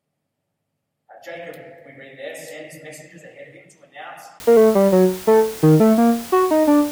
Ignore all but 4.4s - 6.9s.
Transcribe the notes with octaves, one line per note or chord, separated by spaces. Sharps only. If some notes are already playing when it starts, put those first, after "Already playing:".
A#3
A3
G3
F#3
A3
D#3
A3
A#3
F#4
D#4
D4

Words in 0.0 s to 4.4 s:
Uh, Jacob, we read there, sends messengers ahead of him to announce